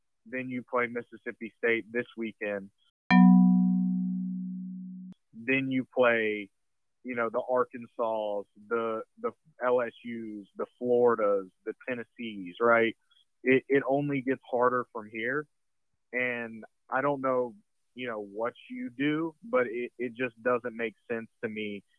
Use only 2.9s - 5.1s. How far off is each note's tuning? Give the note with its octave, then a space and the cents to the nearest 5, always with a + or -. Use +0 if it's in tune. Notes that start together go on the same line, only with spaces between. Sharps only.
F#3 +0 B3 +0